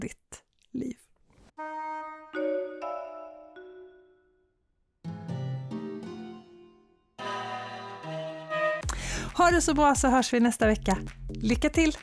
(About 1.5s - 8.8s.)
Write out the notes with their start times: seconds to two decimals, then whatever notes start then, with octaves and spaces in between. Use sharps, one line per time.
1.58 D#4
2.33 D#4 F#4 C#5 D5
2.82 D5 E5 F5 G#5 B5 E6
3.56 F#4
5.04 G#2 E3
5.28 C3 D5 E5
5.71 A3 D#4 G4
6.03 F4 F#5
7.19 A2 G3 B3
8.03 D#3
8.50 E3 E4 D#5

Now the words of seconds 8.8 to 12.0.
Ha det så bra så hörs vi nästa vecka. Lycka till!